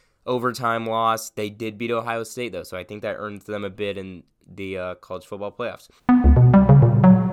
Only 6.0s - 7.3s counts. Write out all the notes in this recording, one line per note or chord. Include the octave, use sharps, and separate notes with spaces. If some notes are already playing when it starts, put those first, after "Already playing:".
B3
C#2
B2
G3
C#3
A#2
F#3